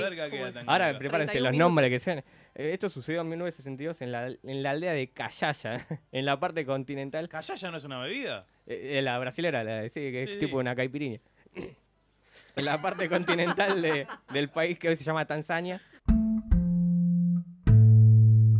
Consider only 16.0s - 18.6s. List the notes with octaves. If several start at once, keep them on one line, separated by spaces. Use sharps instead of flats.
A3
F3
A2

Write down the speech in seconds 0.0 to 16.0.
verga queda Tanganica? Ahora prepárense 31 los nombres que sean. Eh, Esto sucedió en 1962 en la, en la aldea de Cayaya, en la parte continental. ¿Callaya no es una bebida? Eh, eh, la brasilera, la, sí, que es Sí, tipo sí. una caipirinha. En la parte continental de- del país que hoy se llama Tanzania,